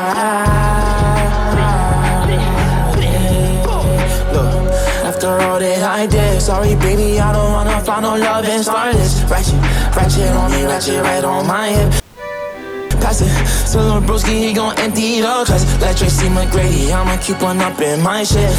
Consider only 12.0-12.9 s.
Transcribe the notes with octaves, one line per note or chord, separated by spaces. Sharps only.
B4 D5
C4 E4 G4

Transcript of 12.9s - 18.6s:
Pass it to Lil Broski, he gon' empty the cuss. Let Tracy McGrady, I'ma keep one up in my shit.